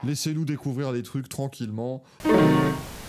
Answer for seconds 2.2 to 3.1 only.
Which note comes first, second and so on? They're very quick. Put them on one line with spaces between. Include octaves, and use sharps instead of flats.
D#4 A3 F#3 D#3 C3